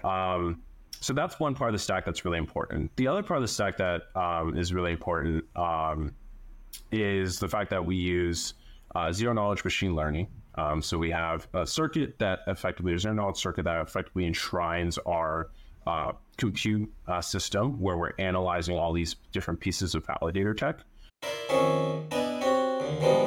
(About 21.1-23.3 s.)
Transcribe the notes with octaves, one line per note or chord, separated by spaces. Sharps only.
E4 F4 A#4 D5 E5
F2 D#3 C#4 G#4 E5 C#6
B3 D4 E4 D5 D#5 G#5
C4 F#4 G4 C#5
D#2 D3
G2 B2 F3 G3 G#3 D#4